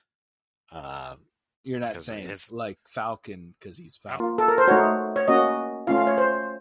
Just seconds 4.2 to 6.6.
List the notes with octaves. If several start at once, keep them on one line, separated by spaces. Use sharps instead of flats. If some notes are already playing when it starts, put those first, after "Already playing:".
Already playing: A#3 F4
A4
A#4
C5
A3 D#4 F#4 C#5
C#5
A#3 C#4 F#4 D#5
A3 C#4 F4 F5
F5
C#5
C5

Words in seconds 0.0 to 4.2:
Um, You're not saying his- like Falcon because he's Falcon.